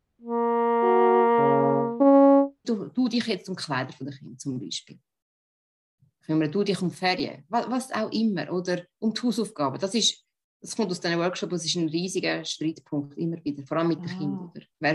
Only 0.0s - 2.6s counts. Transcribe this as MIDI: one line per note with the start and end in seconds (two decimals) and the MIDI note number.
0.21 2.04 58
0.83 1.23 66
1.39 1.85 49
2.00 2.42 61